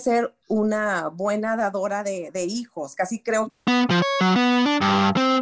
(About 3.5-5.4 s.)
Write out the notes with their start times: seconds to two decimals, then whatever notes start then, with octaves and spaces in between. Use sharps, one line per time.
3.68 B3
3.90 F3
4.02 C#5
4.21 F#3
4.36 B3
4.66 D4
4.81 G2
5.17 C4